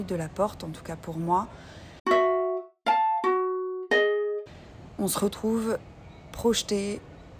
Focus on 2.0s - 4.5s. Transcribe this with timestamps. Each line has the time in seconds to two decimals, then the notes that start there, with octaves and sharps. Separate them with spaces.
2.06 F#4 E5
2.86 F5 A5
3.24 F#4
3.91 G#4 D#5